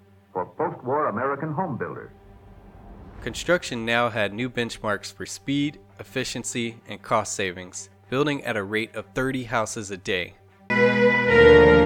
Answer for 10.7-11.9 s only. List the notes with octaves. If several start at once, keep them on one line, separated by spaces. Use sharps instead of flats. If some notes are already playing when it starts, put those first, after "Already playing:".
Already playing: B2 G#3 B4
D#2 D3 F3 A3 A#4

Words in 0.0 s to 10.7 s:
for post war American home builders. Construction now had new benchmarks for speed, efficiency, and cost savings, building at a rate of 30 houses a day.